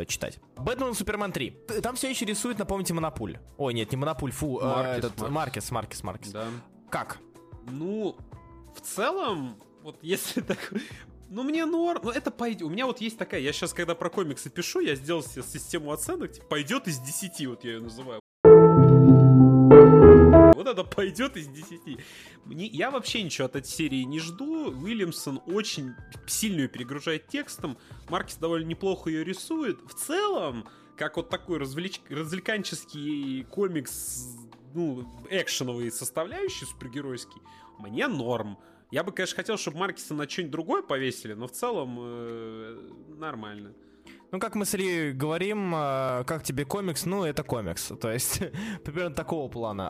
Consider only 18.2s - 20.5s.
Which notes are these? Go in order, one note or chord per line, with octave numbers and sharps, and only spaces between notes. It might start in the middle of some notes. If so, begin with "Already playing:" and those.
E3 A4
C3
C3
C4
D#3 A4
E2 G#4
E4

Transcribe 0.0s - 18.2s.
читать. Бэтмен Супермен 3. Там все еще рисует, напомните, Монопуль. Ой, нет, не Монопуль, фу, Маркес, э, этот, Маркес, Маркес, Маркес. Да. Как? Ну, в целом, вот если так ну, мне норм, ну, это пойдет. У меня вот есть такая, я сейчас, когда про комиксы пишу, я сделал себе систему оценок, типа, пойдет из 10, вот я ее называю.